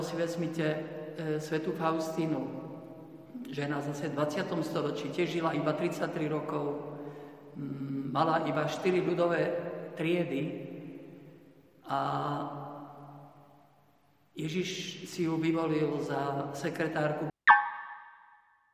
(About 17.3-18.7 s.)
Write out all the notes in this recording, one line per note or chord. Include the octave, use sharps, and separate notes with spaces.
G#5 A#5 C#6 G6 A6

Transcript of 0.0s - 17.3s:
si vezmite e, svetu Faustínu, žena zase v 20. storočí, tiež žila iba 33 rokov, m, mala iba 4 ľudové triedy a Ježiš si ju vyvolil za sekretárku